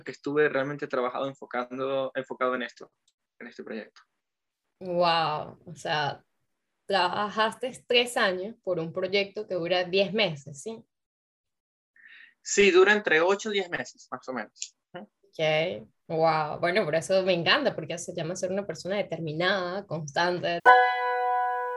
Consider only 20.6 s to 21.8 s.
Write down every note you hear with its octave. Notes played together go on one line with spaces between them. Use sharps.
B4 F#5 G#5 B5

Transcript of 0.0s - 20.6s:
que estuve realmente trabajado enfocando, enfocado en esto, en este proyecto. Wow, o sea, trabajaste tres años por un proyecto que dura diez meses, ¿sí? Sí, dura entre ocho y diez meses, más o menos. Ok, wow, bueno, por eso me encanta, porque se llama ser una persona determinada, constante,